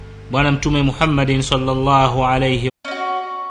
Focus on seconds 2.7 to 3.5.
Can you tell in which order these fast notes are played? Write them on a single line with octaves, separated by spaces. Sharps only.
C#4 D#4 F#4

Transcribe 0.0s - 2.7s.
bwana mtume muhammadin salllahu alaihi